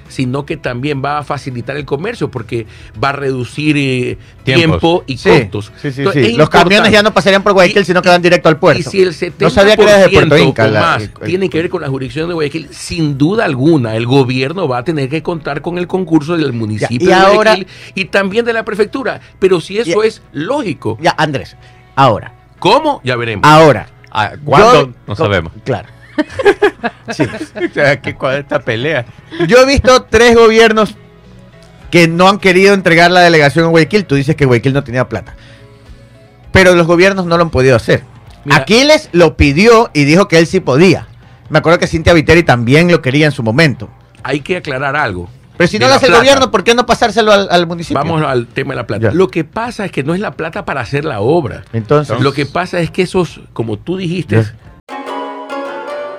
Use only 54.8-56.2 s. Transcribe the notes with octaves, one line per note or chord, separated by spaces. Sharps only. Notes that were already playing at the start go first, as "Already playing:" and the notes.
C4 C#4 F#4
G#3 C#4 C#5 B5
C#4 F4 C#5
F3 B3 A4
C3 F#3 D5